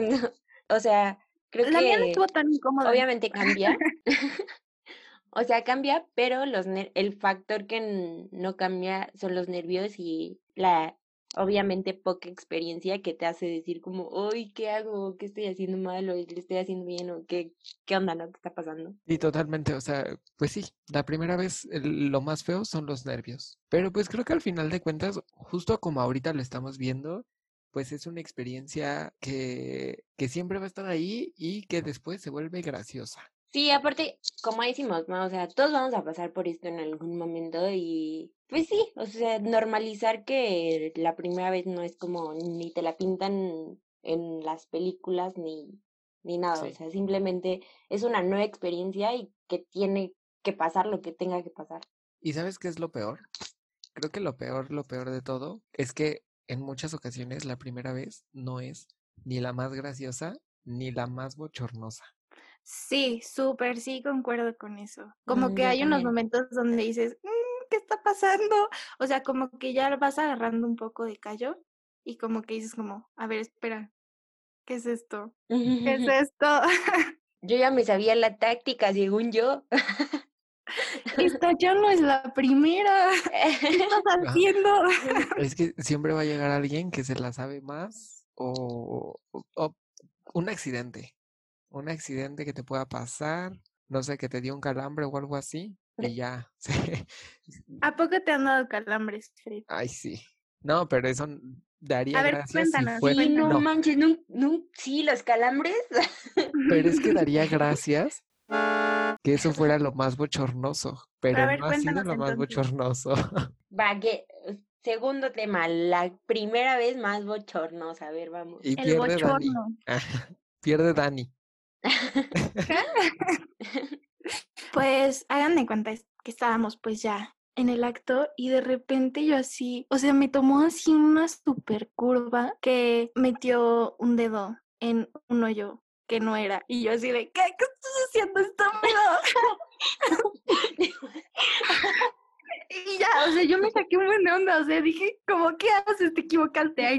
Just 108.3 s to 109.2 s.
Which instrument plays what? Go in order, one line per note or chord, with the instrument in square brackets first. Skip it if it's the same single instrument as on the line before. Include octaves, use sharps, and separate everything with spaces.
[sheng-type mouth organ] A3 D4 G#4 F5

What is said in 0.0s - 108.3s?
O sea, creo La mía no que... estuvo tan incómoda. Obviamente cambia. o sea, cambia, pero los ner- el factor que no cambia son los nervios y la obviamente poca experiencia que te hace decir como, uy, ¿qué hago? ¿Qué estoy haciendo mal? ¿O le estoy haciendo bien? ¿O qué, qué onda, no? ¿Qué está pasando? Y totalmente, o sea, pues sí, la primera vez lo más feo son los nervios. Pero pues creo que al final de cuentas, justo como ahorita lo estamos viendo, pues es una experiencia que, que siempre va a estar ahí y que después se vuelve graciosa. Sí, aparte, como decimos, ¿no? O sea, todos vamos a pasar por esto en algún momento y pues sí, o sea, normalizar que la primera vez no es como ni te la pintan en las películas ni, ni nada, Sí. o sea, simplemente es una nueva experiencia y que tiene que pasar lo que tenga que pasar. ¿Y sabes qué es lo peor? Creo que lo peor, lo peor de todo, es que en muchas ocasiones la primera vez no es ni la más graciosa ni la más bochornosa. Sí, súper, sí, concuerdo con eso. Como Mm, que hay unos momentos donde dices, "Mm, ¿qué está pasando? O sea, como que ya vas agarrando un poco de callo y como que dices como, a ver, espera, ¿qué es esto? ¿Qué es esto? Yo ya me sabía la táctica, según yo. Esta ya no es la primera. ¿Qué estás haciendo? Es que siempre va a llegar alguien que se la sabe más o, o- o un accidente. Un accidente que te pueda pasar, no sé, que te dio un calambre o algo así, y ya. ¿A poco te han dado calambres, Fred? Ay, sí. No, pero eso daría A ver, gracias si cuéntanos, fue... Sí, no, no, manches, no, no, sí, los calambres. pero es que daría gracias